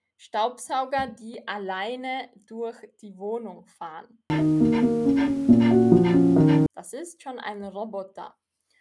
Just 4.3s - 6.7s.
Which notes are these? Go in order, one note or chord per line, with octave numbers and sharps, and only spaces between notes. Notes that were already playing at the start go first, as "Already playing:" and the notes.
Already playing: D#3
D#4
A#3
A#3
C#4
C#4
A#2
F#4
F3
C#4
D#3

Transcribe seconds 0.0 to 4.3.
Staubsauger, die alleine durch die Wohnung fahren.